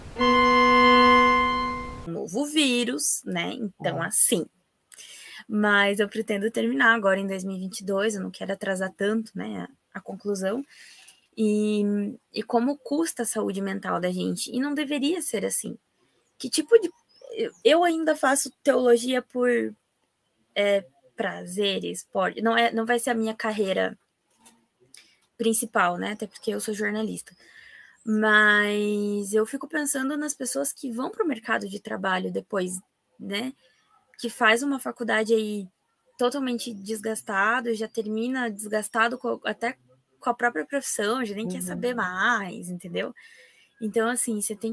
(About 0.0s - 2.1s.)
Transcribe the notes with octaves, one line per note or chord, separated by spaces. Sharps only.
B3 C6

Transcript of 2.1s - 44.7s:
novo vírus, né? Então, assim. Mas eu pretendo terminar agora em 2022, eu não quero atrasar tanto, né, a, conclusão. E, e como custa a saúde mental da gente. E não deveria ser assim. Que tipo de. Eu ainda faço teologia por é, prazeres, pode, não é, não vai ser a minha carreira principal, né? Até porque eu sou jornalista. Mas eu fico pensando nas pessoas que vão para o mercado de trabalho depois, né? Que faz uma faculdade aí totalmente desgastado, já termina desgastado com, até com a própria profissão, já nem uhum. quer saber mais, entendeu? Então, assim, você tem